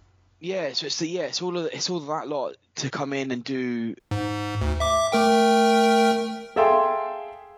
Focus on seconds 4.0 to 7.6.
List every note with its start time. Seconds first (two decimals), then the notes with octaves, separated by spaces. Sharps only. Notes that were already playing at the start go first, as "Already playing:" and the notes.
4.11 G#2
4.61 D2
4.80 E5 D6
5.12 A3 A#4 G5
6.56 G#4 A4 E5 F5 G5 C6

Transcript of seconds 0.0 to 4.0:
Yeah, so it's the yeah, it's all of, it's all that lot to come in and do.